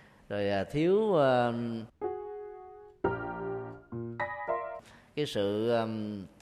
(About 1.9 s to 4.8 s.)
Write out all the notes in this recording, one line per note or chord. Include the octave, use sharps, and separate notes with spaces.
F#4 G#4
A#1 G4 A#5 F6
A#2
D5 G#5 B5 D#6 A#6 B6
A#4 D5 E5 F5 C6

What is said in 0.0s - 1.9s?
rồi à, thiếu uh,